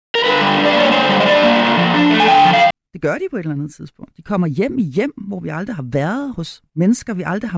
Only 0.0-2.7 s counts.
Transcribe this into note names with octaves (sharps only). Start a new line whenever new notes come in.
A#4
D3 B4
G3
D4
D5
A#3 C#5
D3 C5
G3
D#5
D4 D5
A#3
D3
F3
D4
A3
G#5
D3 G5
F3
F5